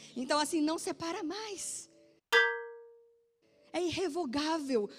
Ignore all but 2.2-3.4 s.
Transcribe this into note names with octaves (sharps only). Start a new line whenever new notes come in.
A#4 A#5 D6 G6 G#6 B6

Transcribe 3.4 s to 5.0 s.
É irrevogável.